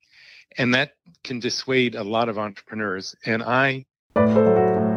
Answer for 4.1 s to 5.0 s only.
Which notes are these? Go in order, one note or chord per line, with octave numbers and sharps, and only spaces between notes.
A2 B4 D5
A4 C5
F#3 A3
F#4
A2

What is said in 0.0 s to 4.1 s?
and that can dissuade a lot of entrepreneurs and i